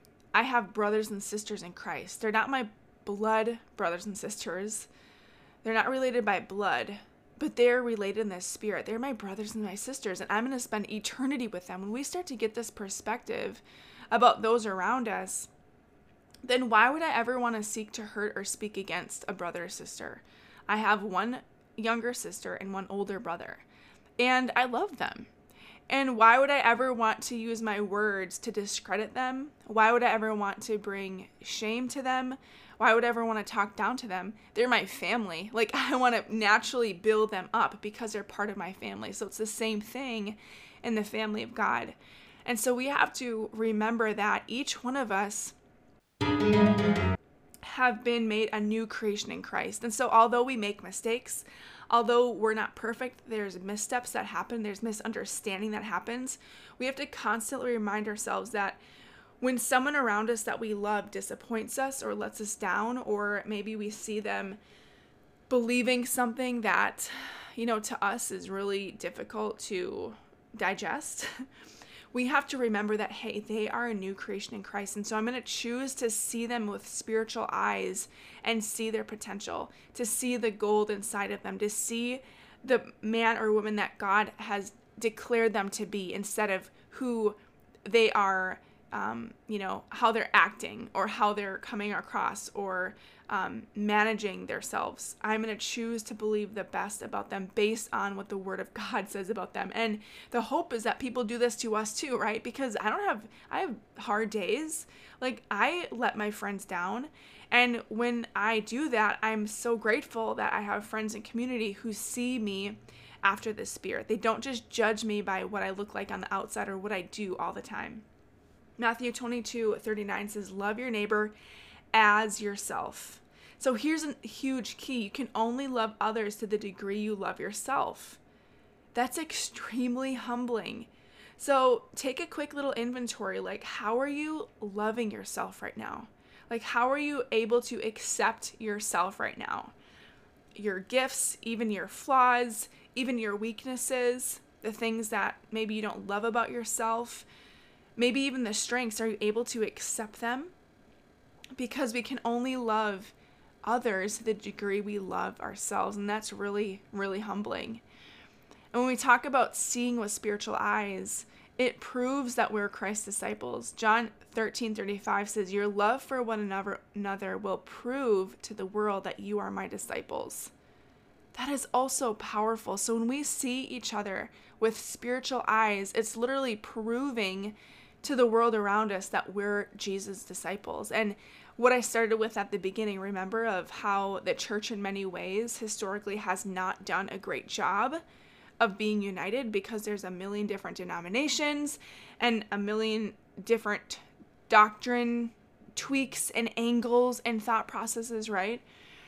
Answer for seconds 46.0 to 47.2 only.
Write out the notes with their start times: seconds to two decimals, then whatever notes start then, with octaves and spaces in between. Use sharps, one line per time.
46.21 C#3 D4
46.40 G#3
46.52 A2 C#3 G#3
46.66 C#3
46.78 F3 G#3
46.96 F#2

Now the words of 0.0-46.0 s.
I have brothers and sisters in Christ. They're not my blood brothers and sisters. They're not related by blood, but they're related in the spirit. They're my brothers and my sisters, and I'm going to spend eternity with them. When we start to get this perspective about those around us, then why would I ever want to seek to hurt or speak against a brother or sister? I have one younger sister and one older brother, and I love them. And why would I ever want to use my words to discredit them? Why would I ever want to bring shame to them? Why would I ever want to talk down to them? They're my family. Like, I want to naturally build them up because they're part of my family. So it's the same thing in the family of God. And so we have to remember that each one of us